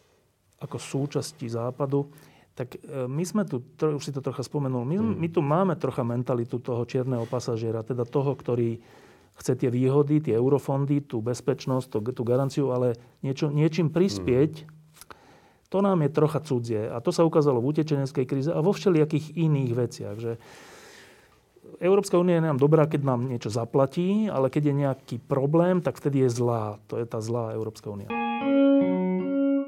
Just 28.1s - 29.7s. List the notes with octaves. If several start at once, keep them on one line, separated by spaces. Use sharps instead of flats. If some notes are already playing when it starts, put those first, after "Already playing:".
Already playing: A#3 G#5
C#4
F#3
C#4